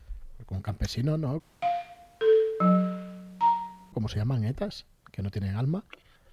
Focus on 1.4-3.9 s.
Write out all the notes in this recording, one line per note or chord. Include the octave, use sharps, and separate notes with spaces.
F5
A4
F#3
A#5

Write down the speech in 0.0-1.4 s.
Con un campesino, ¿no?